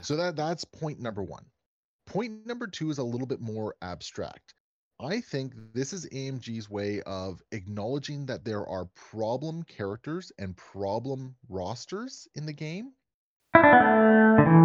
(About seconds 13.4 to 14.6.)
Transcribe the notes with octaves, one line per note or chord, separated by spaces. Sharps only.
E4
D4
B3
A3
D3
E3